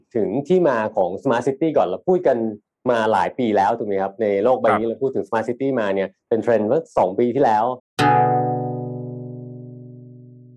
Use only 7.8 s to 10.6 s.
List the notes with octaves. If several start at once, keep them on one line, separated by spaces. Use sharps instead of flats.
B2 D3 G#4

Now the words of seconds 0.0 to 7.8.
ถึงที่มาของ Smart City ก่อนเราพูดกัน มาหลายปีแล้วถูกไหมครับ ในโลกใบนี้เราพูดถึง Smart City มาเนี่ยเป็นเทรนด์เมื่อสองปีที่แล้ว